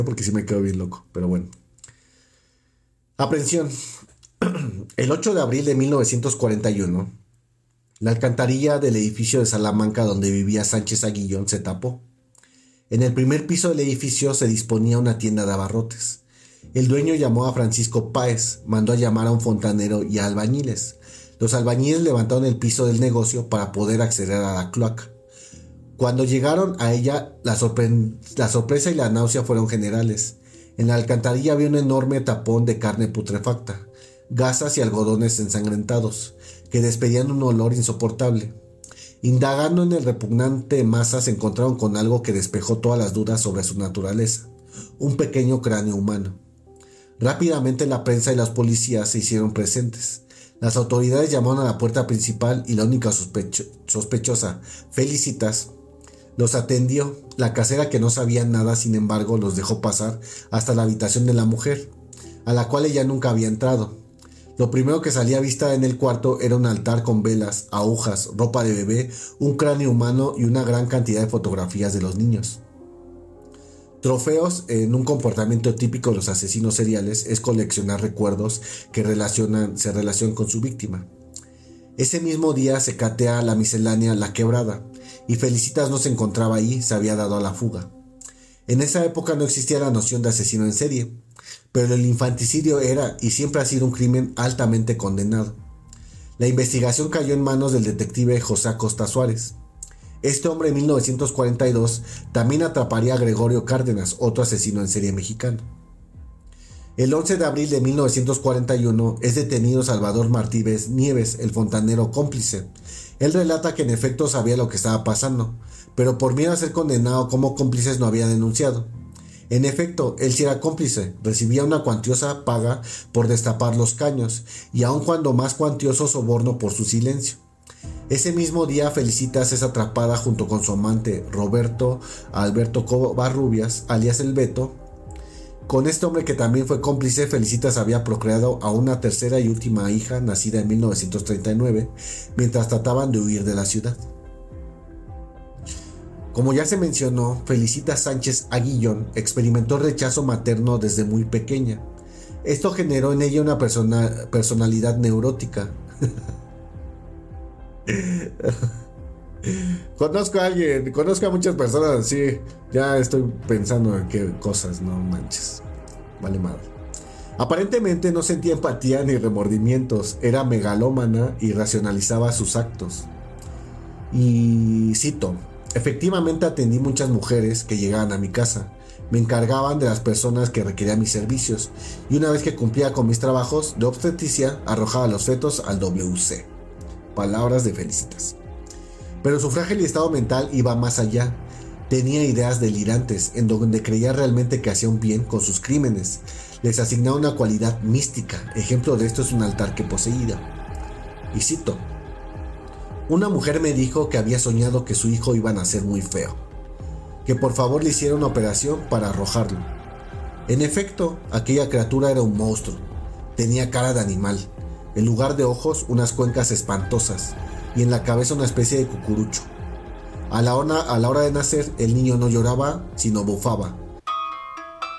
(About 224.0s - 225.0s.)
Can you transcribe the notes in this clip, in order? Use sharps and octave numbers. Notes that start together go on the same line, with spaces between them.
E4 C#6 D#6
C4
E4
E4 D6 E6